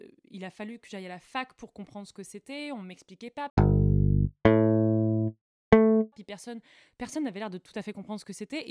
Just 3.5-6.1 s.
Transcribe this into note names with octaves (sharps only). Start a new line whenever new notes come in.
G1
A2
A3